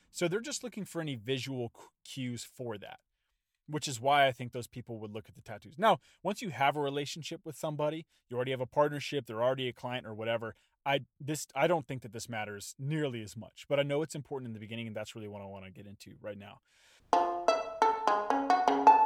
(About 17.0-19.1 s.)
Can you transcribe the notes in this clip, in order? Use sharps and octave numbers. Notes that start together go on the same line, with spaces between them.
F3
E5
A4
G#3
C#4
F#4
C#3
A5